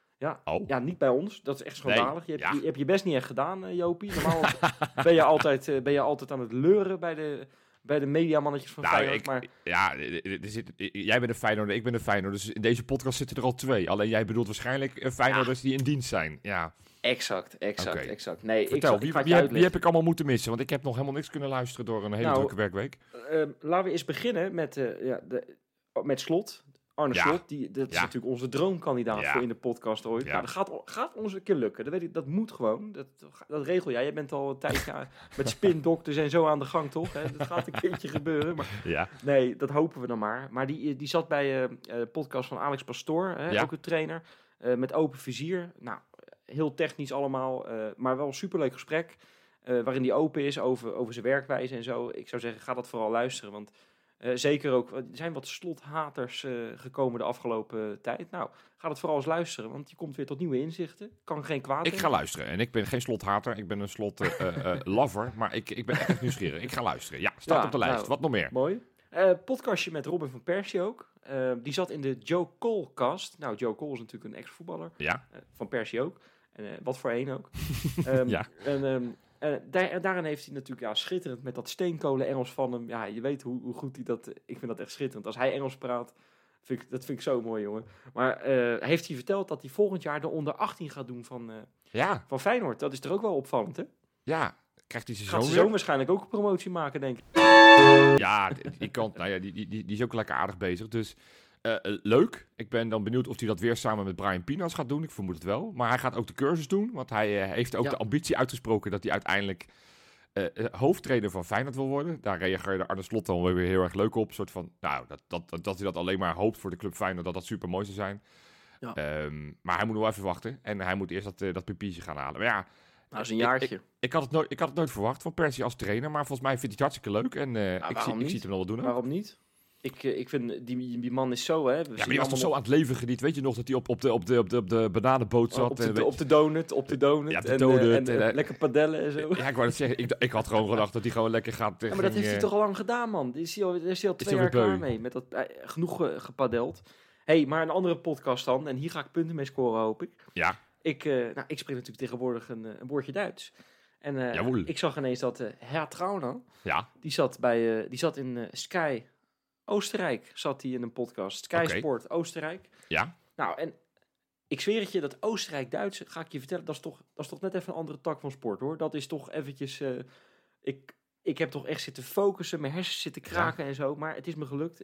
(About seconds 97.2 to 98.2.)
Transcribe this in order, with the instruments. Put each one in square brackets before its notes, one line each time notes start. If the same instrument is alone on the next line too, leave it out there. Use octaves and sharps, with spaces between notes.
[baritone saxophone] E4 [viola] C#5 A5 [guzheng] D5 F#5 A#5
[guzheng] C#3